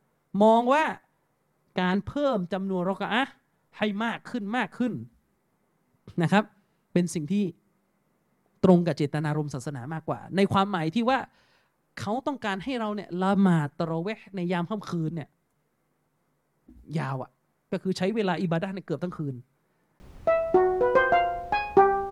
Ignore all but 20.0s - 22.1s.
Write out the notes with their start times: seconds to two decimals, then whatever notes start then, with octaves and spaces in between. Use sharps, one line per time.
20.27 E5
20.54 F#4
20.81 B4
20.95 C5
21.12 F5
21.52 G#5
21.77 G4